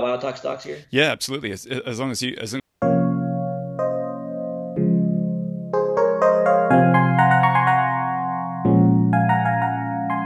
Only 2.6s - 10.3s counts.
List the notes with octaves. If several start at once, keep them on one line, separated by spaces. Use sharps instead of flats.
C3 F3 A#3 C#4 C#5 F5
C5 D#5
C#3 F3 G#3
G#4 C5
A#4 C#5
C5 D#5
C#5 F5
C3 F3 C4 F5 G#5
G#5 C6
F#5 A#5
F#5 A#5
A#5 C#6
G#5 C6
F#5 A#5
A#2 F3 G#3 C#4
F5 G#5
F#5 A#5
F5 G#5
F#5 A#5
G#5 C6